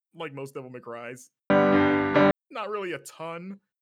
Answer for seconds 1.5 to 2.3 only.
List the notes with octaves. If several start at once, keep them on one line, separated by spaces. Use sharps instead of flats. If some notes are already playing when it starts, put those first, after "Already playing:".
Already playing: G2 D3 G3 B3
G2
D3 G3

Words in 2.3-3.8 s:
not really a ton